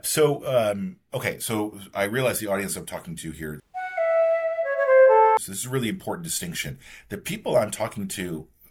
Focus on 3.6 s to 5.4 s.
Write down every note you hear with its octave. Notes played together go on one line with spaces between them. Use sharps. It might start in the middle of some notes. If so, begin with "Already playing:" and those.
F#5
E5
C#5
C#5
C5
A4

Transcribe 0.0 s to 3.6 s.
So, um, okay. So I realize the audience I'm talking to here.